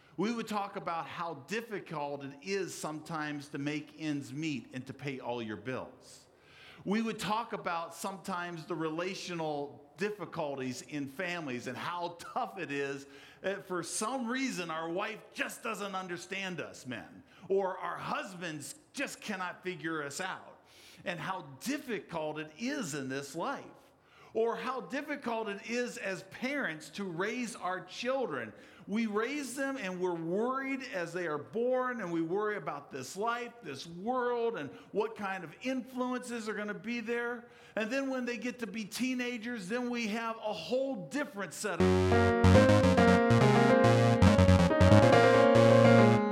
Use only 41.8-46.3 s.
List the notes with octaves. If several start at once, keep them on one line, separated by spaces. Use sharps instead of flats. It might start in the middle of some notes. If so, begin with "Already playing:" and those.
Already playing: F#2 F#3
A#3
F#2
G#2 C4
G#2
F#2
F#2 A#3
F#2
A#2
C3 G#3
A#3
C4
A#2
F#2
G#2 C#4
F#2
F#2
F2
D#4
F#2 C#4
G#2 C#4
A#2 C4
A#2 A#3
C4
C#4
A#2 C#4
C4
A#3
G#3